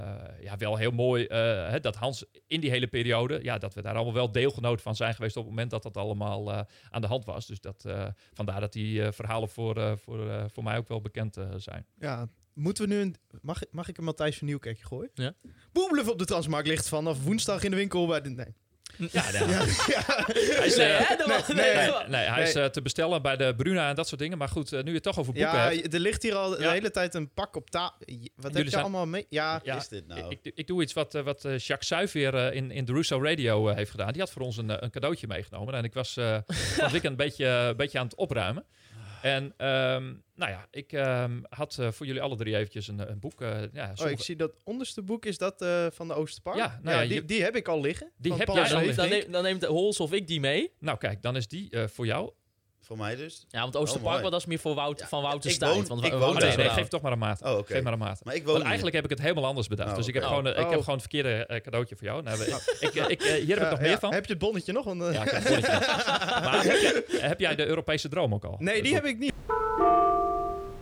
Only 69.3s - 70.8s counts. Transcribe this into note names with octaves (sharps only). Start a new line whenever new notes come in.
A4 A#4 A5 B5 E6 F#6
E4 F4 G4 A4 F5 D6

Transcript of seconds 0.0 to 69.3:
ja, wel heel mooi eh, hè, dat Hans in die hele periode, ja, dat we daar allemaal wel deelgenoot van zijn geweest op het moment dat dat allemaal eh, aan de hand was. Dus dat, eh, vandaar dat die eh, verhalen voor, eh, voor, eh, voor mij ook wel bekend eh, zijn. Ja, moeten we nu een... Mag, mag ik een Matthijs van Nieuwkerkje gooien? Ja. Op de Transmarkt ligt vanaf woensdag in de winkel bij de... Nee. Ja, hij is, Nee, nee, nee, nee, hij te bestellen bij de Bruna en dat soort dingen. Maar goed, eh, nu je het toch over boeken Ja, hebt. er ligt hier al de hele tijd een pak op tafel. Wat heb je zijn- allemaal mee? Ja, Ja, is dit nou? Ik, ik doe iets wat, eh, wat eh, Jacques Suiver in, in de Russo Radio heeft gedaan. Die had voor ons een, een cadeautje meegenomen. En ik was eh van het weekend een beetje, een beetje aan het opruimen. En ehm, nou ja, ik ehm, had eh, voor jullie alle drie eventjes een, een boek. eh, ja, oh, ik zie dat onderste boek is dat eh, van de Oosterpark. Ja, nou ja, die, je- die heb ik al liggen. Die heb jij Ja, dan- dan, neemt, dan neemt Hols of ik die mee. Nou kijk, dan is die eh, voor jou. Voor mij dus. Ja, want Oh, Oosterpark, wel, dat is meer voor Wout, Ja, van Wouter ik Stijn. want ik Wouter woon Oh, daar. nee, geef toch maar een maat. Oh. Geef maar een maat. Maar ik woon Want eigenlijk heb ik het helemaal anders bedacht. Oh, dus ik heb, oh. gewoon, eh, ik Oh. heb gewoon het verkeerde eh, cadeautje voor jou. Nou, ik, ik, ik, eh, hier heb ik nog meer van. Heb je het bonnetje nog? Want, eh, Ja, ik heb het bonnetje. maar heb jij, heb jij de Europese droom ook al? Nee, die heb ik niet.